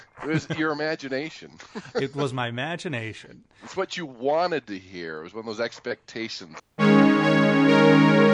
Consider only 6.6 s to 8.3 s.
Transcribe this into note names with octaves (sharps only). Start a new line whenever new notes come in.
D#3 G#3 C#4 C#5
C#5
A#4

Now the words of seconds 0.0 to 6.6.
It was your imagination. It was my imagination. It's what you wanted to hear. It was one of those expectations.